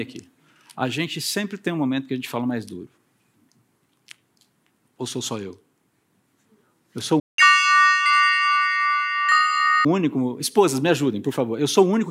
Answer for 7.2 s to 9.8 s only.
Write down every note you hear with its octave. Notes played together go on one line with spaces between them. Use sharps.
D6 F#6 A#6 C#7 F7
C7
D#6 A#6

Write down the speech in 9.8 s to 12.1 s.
o único. Esposas, me ajudem, por favor. Eu sou o único